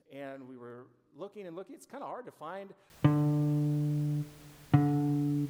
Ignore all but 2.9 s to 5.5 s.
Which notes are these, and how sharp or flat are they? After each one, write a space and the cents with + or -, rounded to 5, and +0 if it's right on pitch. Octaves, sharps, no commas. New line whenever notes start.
D3 +15
D3 -20